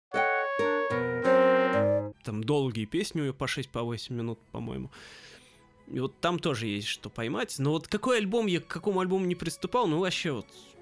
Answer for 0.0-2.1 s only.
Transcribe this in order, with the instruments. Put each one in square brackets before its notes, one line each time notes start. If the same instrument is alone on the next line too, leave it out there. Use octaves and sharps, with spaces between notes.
[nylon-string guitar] A4 D#5 G5 [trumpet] C#5 [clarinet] F#5
[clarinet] D4 [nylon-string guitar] A#4
[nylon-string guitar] F2 B2 [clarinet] A#4
[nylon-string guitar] F#3 C#4 [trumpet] C4 [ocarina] C5
[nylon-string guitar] G#2 [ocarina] D5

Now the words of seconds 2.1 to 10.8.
Там долгие песни у него по 6 по 8 минут, по-моему. И вот там тоже есть что поймать. Но вот какой альбом я к какому альбому не приступал, ну вообще вот